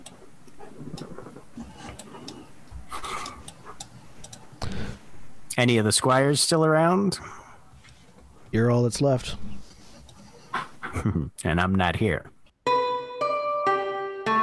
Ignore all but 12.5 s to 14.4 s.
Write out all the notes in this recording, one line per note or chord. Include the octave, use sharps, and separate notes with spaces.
B4
D5
G4
A3